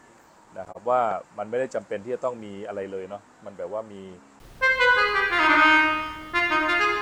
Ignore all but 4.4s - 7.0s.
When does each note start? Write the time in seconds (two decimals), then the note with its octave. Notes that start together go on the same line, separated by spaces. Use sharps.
4.62 C5
4.80 B4
4.97 G#4
5.14 G4
5.31 F4
5.39 D#4
5.48 D4
5.57 D#4
6.34 F4
6.51 D#4
6.68 F4
6.80 G#4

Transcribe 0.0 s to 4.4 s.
นะครับว่ามันไม่ได้จำเป็นที่จะต้องมีอะไรเลยเนาะมันแบบว่ามี